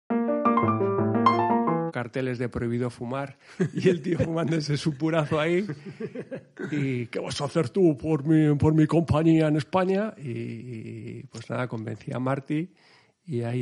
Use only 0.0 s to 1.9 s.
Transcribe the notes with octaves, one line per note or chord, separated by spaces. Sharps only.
A#3
D4
A#3 D6
C6
A2
D6
G3
A2
A#3
C6
F4
A5
A#3 A#5
E3 C6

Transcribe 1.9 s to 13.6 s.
carteles de prohibido fumar, y el tío fumándose su purazo ahí. ¿Y qué vas a hacer tú por mi, por mi compañía en España? Y, pues nada, convencí a Marty y ahí